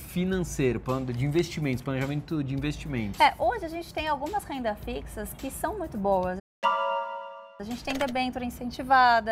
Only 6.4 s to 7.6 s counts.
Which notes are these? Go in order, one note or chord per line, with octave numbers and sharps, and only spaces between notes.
C#5 E5 A#5 B5 D6 F6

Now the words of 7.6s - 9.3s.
A gente tem debênture incentivada.